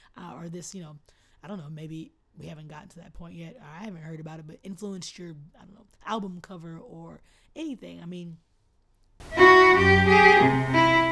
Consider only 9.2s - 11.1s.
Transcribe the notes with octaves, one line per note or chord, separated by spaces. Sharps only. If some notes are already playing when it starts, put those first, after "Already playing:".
E4 F#4
F#2 G4
G4 G#4
C3
E4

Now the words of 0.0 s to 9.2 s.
uh, or this, you know, I don't know, maybe we haven't gotten to that point yet. I haven't heard about it, but influenced your, I don't know, album cover or anything. I mean,